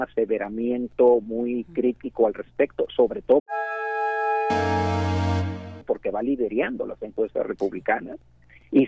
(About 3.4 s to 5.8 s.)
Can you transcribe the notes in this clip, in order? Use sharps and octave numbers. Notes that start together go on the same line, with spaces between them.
A4 E5 G#5
F#2 A#3 D#4